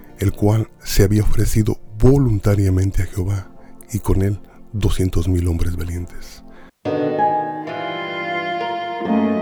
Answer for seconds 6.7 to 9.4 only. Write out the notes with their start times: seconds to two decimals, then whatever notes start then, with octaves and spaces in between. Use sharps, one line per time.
6.85 B2 D3 D#3 B3
7.18 G#5
7.67 G2 E3 F4
8.60 A#4
9.05 F#2 A3 A#3 D#5